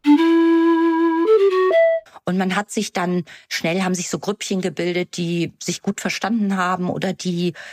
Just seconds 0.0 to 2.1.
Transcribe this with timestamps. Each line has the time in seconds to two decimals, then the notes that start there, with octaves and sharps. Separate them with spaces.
0.05 D4
0.17 E4
1.26 A4
1.38 G4
1.50 F#4
1.72 E5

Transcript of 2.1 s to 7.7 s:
und man hat sich dann schnell haben sich so Grüppchen gebildet, die sich gut verstanden haben oder die